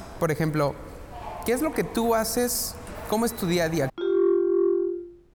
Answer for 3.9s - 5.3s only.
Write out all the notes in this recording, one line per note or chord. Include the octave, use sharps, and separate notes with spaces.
F4 G4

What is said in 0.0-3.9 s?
por ejemplo, qué es lo que tú haces? ¿Cómo es tu día a día?